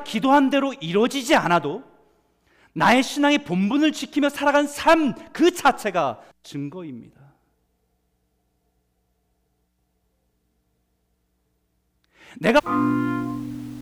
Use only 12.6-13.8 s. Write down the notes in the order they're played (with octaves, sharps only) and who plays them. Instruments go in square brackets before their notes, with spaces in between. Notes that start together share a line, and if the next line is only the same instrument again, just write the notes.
[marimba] B2 G#3 B3 D4 [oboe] F4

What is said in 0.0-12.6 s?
기도한 대로 이루어지지 않아도 나의 신앙의 본분을 지키며 살아간 삶그 자체가 증거입니다. 내가